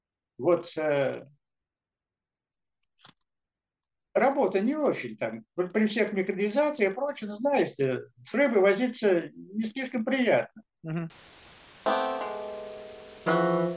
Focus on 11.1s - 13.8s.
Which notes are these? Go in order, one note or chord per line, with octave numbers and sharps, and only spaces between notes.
A3 B3 C4 G4
G#3
C#3 E3 F3 F4 F#4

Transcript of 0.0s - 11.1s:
Вот э, работа не очень там, при всех механизации и прочее, знаете, с рыбой возиться не слишком приятно. Угу.